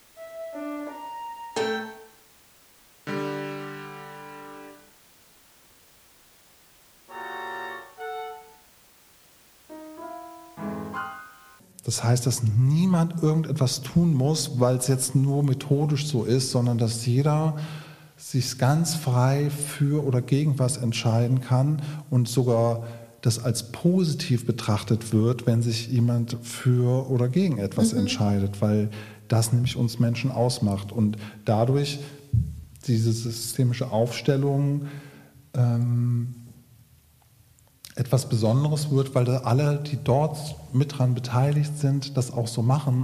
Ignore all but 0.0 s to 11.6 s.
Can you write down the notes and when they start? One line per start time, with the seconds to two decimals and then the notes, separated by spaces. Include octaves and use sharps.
0.17 E5
0.54 D4
0.91 A#5
1.56 A3 A4 G5
3.07 D3 G3
7.10 A#2 F#4 G4 A4 C#5 A#5
7.98 A4 F#5
9.69 D#4
9.97 E4 F5
10.57 F2 G#2 E3
10.93 G5 C6 D#6 F6 F#6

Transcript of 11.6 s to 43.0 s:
Das heißt, dass niemand irgendetwas tun muss, weil es jetzt nur methodisch so ist, sondern dass jeder sich ganz frei für oder gegen was entscheiden kann und sogar das als positiv betrachtet wird, wenn sich jemand für oder gegen etwas entscheidet, weil das nämlich uns Menschen ausmacht und dadurch diese systemische Aufstellung ähm, etwas Besonderes wird, weil alle, die dort mit dran beteiligt sind, das auch so machen